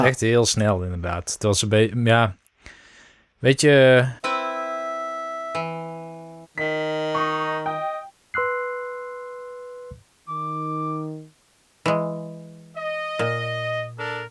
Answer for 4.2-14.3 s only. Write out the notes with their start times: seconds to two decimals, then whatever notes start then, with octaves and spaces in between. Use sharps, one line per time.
4.24 C4 E4 B4 E5
5.55 E3
6.58 D#3 B6
7.15 D#4 C#6
7.66 D#5 G5
8.34 B4 C6 E6 F#6 C7
10.29 D#3 D6
11.86 E3 G#3
12.77 D#5
13.19 A#2
13.99 D4 A4 A#4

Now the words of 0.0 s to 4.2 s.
echt heel snel inderdaad. Het was een beetje, ja... Weet je,